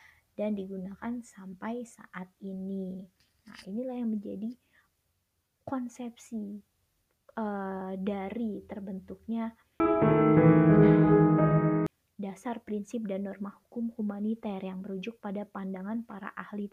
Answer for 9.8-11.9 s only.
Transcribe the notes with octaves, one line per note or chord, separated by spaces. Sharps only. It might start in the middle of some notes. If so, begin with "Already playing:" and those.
Already playing: E4 G#4
D#3 A3
E3
G#3
G#4
D#4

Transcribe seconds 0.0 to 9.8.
dan digunakan sampai saat ini. Nah, inilah yang menjadi konsepsi uh, dari terbentuknya